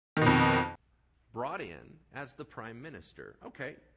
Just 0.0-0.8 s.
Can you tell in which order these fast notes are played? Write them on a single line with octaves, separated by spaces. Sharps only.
D#3 B2 F2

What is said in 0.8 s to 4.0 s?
brought in as the prime minister. Okay,